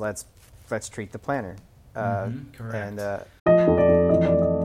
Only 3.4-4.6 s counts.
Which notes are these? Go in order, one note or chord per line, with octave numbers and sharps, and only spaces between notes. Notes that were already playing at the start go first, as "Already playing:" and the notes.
F3 D#5
F2
D5
F2
E3 D#5
D5
A3
D#5